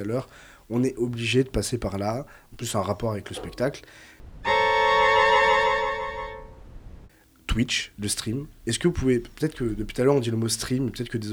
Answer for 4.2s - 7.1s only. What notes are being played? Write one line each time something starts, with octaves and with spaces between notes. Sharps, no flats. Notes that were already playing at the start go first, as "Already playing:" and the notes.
A4 C5 C#5 A#5 C#6 A6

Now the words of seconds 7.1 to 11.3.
Twitch, le stream. Est-ce que vous pouvez, peut-être que depuis tout à l'heure on dit le mot stream, peut-être que des